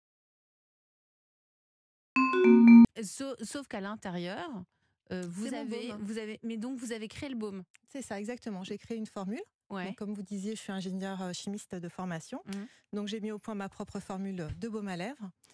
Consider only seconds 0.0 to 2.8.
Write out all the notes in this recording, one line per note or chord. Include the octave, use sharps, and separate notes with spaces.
C4
F#4
A#3
A#3